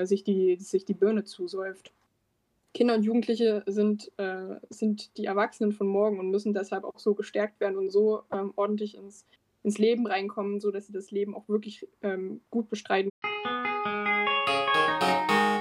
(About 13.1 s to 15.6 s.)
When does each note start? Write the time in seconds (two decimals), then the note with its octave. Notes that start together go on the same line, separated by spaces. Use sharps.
13.24 G#4
13.45 B3
13.65 G#4
13.85 G#3
14.06 G#4
14.27 C#5
14.47 C#3 G#4
14.68 C#5
14.75 D#3
14.88 D#4
15.01 C#3 F#3
15.08 D#4
15.29 D#3 G#3 F#4